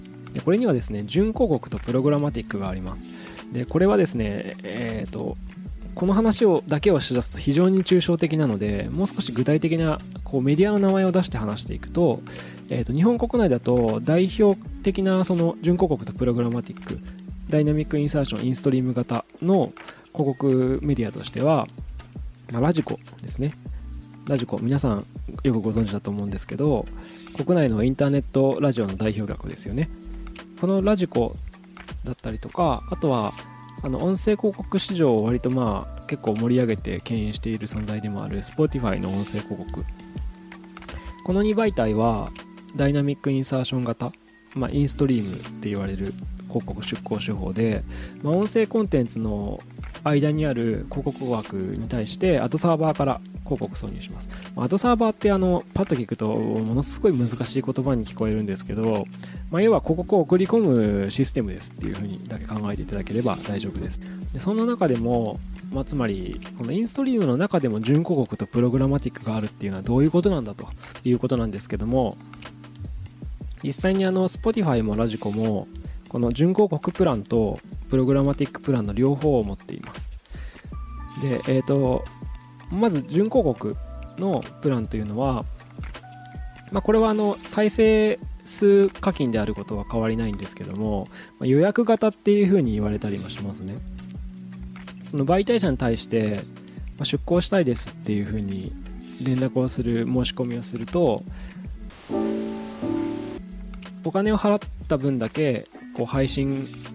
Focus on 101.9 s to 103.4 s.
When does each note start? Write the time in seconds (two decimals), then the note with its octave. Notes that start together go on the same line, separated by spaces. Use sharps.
102.09 A3 C#4 E4 G4 D5
102.82 A2 F#3 B3 D4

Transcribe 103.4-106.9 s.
お金を払った分だけこう配信